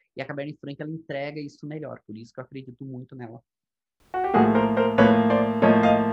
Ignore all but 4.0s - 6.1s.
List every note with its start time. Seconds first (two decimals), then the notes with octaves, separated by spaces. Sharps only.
4.14 F#4
4.24 G4
4.34 A2 F3 A#3 F#4 G#4
4.55 A#4 C5
4.77 A#4 C5
4.98 A2 F3 A#3 B4 C#5
5.30 C5 D5
5.62 A2 F3 A#3 C#5 D#5
5.83 D#5 F5